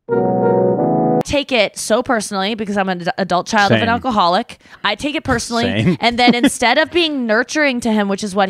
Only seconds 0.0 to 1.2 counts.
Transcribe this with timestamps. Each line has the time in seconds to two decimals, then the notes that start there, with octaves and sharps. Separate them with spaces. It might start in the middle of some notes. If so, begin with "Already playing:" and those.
0.10 C#2 B2 F#3 B3 A#4
0.43 A#4
0.76 D2 C#3 E3 B3 D4